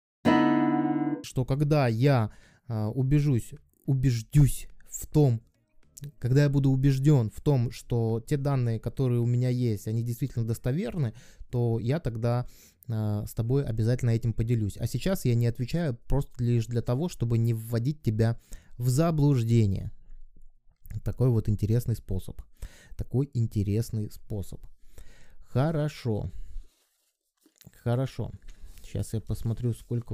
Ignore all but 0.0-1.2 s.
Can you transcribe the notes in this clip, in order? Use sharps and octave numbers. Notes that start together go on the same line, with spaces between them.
D3 B3 D#4 E4